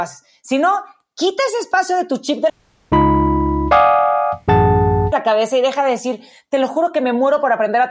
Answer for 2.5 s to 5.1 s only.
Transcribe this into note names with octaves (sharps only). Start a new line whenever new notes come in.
C#2 D#4 F4 B5
D5 F5 F#5 G#5 D6 D#6
A1 F#2 G#4 F#5 A5 A6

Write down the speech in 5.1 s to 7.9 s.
la cabeza y deja de decir, te lo juro que me muero por aprender a